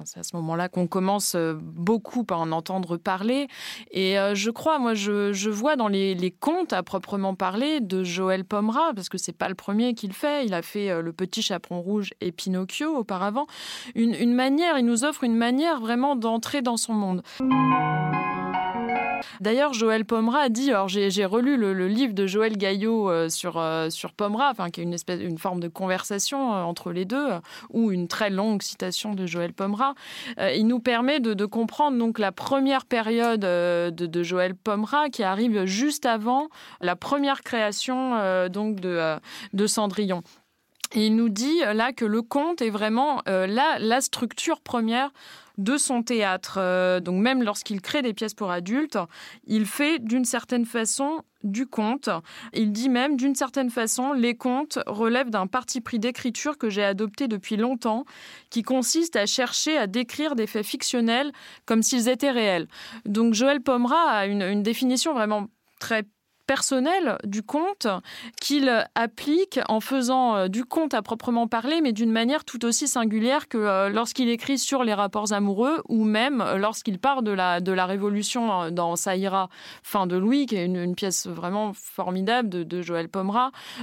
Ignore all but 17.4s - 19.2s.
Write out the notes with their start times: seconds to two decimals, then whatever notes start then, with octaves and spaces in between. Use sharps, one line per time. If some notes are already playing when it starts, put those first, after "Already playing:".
Already playing: C4
17.51 D#3 G#5 C6
17.71 D#3 F#5 A#5
17.92 F#3
18.13 C#4 G#5 C6
18.34 F#3
18.53 F#3 F#5 A#5
18.74 A#3
18.89 F#5
18.95 C#4 F5 G#5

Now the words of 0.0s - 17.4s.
C'est à ce moment-là qu'on commence beaucoup à en entendre parler. Et je crois, moi, je, vois dans les, contes à proprement parler de Joël Pomera, parce que c'est pas le premier qu'il fait. Il a fait Le Petit Chaperon Rouge et Pinocchio auparavant. Une, manière, il nous offre une manière vraiment d'entrer dans son monde.